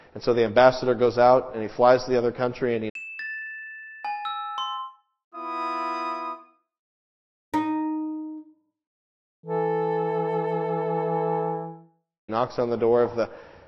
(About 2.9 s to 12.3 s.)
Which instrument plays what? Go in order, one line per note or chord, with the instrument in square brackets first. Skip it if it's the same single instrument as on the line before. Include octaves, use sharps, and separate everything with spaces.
[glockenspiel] E7
A6
G#5
E6
C6
[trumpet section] B3 E4 F4 D#6
[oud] D#4
[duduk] E3 [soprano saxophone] A4